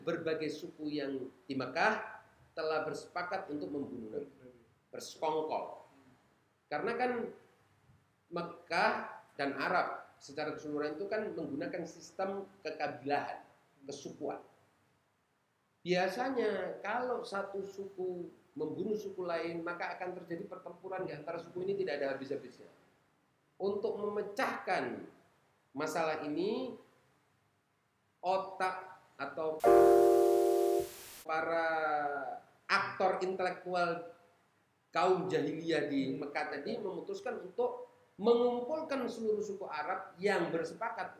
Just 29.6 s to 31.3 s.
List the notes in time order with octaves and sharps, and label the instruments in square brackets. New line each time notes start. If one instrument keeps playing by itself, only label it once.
[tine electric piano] F4 G4 A#4 D5 F5